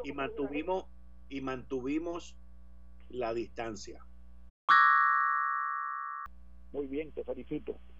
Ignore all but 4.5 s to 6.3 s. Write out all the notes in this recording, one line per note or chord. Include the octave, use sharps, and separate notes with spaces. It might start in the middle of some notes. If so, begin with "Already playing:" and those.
C#6 D6 E6 F#6 G#6 A#6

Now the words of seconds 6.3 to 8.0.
Muy bien, te felicito.